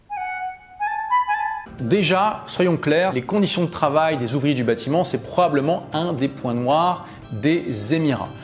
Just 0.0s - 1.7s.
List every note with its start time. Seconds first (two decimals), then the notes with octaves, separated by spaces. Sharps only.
0.10 G#5
0.17 F#5
0.80 G#5
0.87 A5
1.10 B5
1.28 G#5
1.34 A5